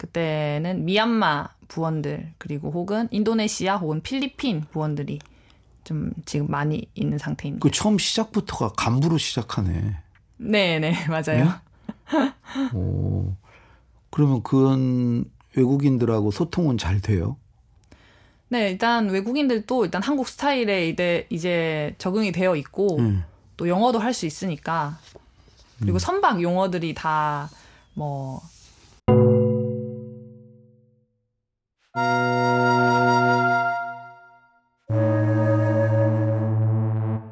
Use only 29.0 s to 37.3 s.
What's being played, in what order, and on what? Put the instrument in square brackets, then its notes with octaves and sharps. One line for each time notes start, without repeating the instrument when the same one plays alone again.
[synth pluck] A2 C3 A3 F#4 B4
[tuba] B2 [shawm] F5 [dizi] A#5
[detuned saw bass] A2 [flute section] D#4 C#5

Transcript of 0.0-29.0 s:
그때는 미얀마 부원들 그리고 혹은 인도네시아 혹은 필리핀 부원들이 좀 지금 많이 있는 상태입니다. 그 처음 시작부터가 간부로 시작하네. 네, 네. 맞아요. 오. 그러면 그런 외국인들하고 소통은 잘 돼요? 네, 일단 외국인들도 일단 한국 스타일에 이제, 이제 적응이 되어 있고 음. 또 영어도 할수 있으니까 그리고 선박 용어들이 다뭐